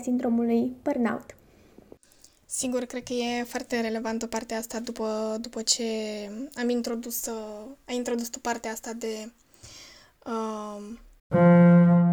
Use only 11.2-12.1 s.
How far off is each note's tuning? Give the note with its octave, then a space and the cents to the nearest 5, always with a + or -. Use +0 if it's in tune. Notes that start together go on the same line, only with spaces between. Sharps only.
F3 -10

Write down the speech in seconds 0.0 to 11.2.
sindromului burnout? Sigur, cred că e foarte relevantă partea asta după, după ce am introdus, ai introdus tu partea asta de uh,